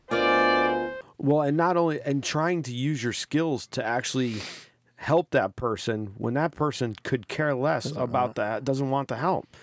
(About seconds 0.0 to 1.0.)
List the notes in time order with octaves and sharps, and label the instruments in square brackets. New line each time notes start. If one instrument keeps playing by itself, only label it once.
[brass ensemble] D2 B3 G#5 [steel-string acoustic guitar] F4 A#4 D#5 [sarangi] C5 [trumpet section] D5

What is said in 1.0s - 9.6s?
Well, and not only and trying to use your skills to actually help that person when that person could care less about that doesn't want the help